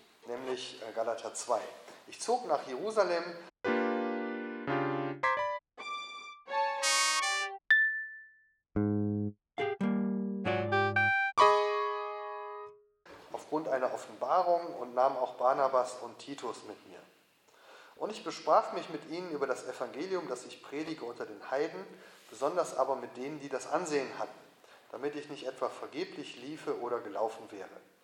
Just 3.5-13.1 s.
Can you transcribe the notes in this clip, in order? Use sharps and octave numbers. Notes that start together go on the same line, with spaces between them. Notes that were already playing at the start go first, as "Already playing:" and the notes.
A#3 D4 F4 G4 B4
C#3 D4 F4 G4
C5 A#5 C6 D6 G#6 B6
D5 B5
D6
C#5 G#5 A5
D#4 C#6
G4 D5
A6
G#2
G4 G#4 F5
G3 A#3
G#2 F#3 F4 D5
G4
G5
G#4 D#5 B5 C#6 D6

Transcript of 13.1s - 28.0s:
aufgrund einer Offenbarung und nahm auch Barnabas und Titus mit mir. Und ich besprach mich mit ihnen über das Evangelium, das ich predige unter den Heiden, besonders aber mit denen, die das Ansehen hatten, damit ich nicht etwa vergeblich liefe oder gelaufen wäre.